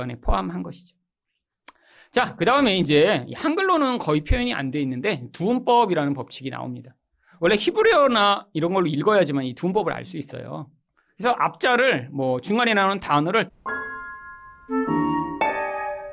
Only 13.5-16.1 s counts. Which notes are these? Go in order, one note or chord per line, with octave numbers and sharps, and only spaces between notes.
C6 F6 G#6
C4 A4
D#2 E3 D4 A#5 C#6
G4 D5 D#5 G#5 A5 C#7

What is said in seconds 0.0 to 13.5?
안에 포함한 것이죠. 자, 그 다음에 이제 한글로는 거의 표현이 안돼 있는데 두음법이라는 법칙이 나옵니다. 원래 히브리어나 이런 걸로 읽어야지만 이 두음법을 알수 있어요. 그래서 앞자를 뭐 중간에 나오는 단어를